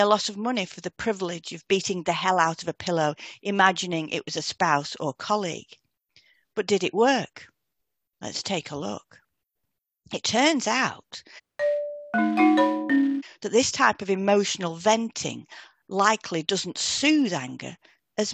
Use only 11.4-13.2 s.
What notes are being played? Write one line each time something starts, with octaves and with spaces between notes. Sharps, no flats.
D5
A3 D#4
D#4 F4 F#5
C#5 B5
C#4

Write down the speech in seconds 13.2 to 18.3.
that this type of emotional venting likely doesn't soothe anger as